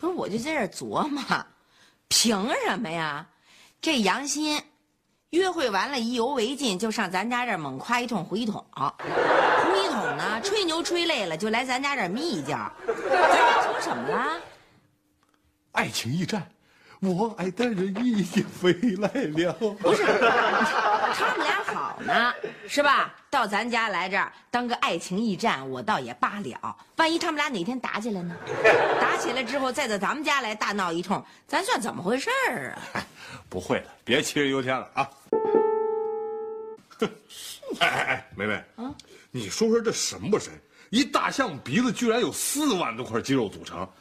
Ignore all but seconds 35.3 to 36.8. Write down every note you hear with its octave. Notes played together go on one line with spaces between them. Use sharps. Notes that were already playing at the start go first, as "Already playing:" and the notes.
A4
G#4
A4